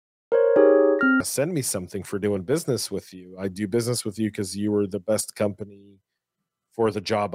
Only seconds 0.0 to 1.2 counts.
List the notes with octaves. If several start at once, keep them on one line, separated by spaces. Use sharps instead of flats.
A#4 C5 C#5
D#4 G4 G#4 C#5
C4 F6 A#6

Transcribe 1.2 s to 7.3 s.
to send me something for doing business with you. I do business with you because you were the best company for the job